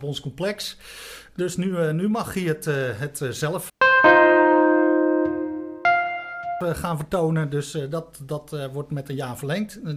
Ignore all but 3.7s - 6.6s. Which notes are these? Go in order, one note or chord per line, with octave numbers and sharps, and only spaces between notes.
C5
D#4 F4 C5
F5